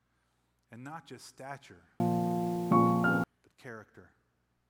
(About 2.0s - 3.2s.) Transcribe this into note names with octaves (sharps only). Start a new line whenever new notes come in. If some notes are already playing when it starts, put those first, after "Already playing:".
Already playing: A#2 F3
A#2 F3 C#6
F6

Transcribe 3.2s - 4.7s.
but character.